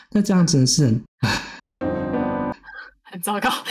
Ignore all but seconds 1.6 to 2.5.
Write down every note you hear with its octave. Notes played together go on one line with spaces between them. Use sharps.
G1 F2 D3 C4 D#4
B3 D4